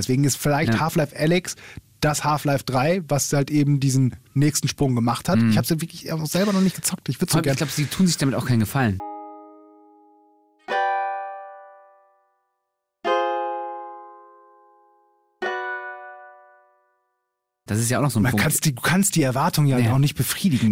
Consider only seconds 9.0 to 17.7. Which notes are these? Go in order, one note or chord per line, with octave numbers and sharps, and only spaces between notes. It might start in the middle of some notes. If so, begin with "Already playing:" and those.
Already playing: D#4 G#4
F#4 B4 D5 G5
F4 G#4 C5
F#4 B4 D5 F#5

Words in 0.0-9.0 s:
Deswegen ist vielleicht Ja. Half-Life Alex das Half-Life 3, was halt eben diesen nächsten Sprung gemacht hat. Ich habe es ja wirklich auch selber noch nicht gezockt. Ich würde so ich gerne. glaube, sie tun sich damit auch keinen Gefallen.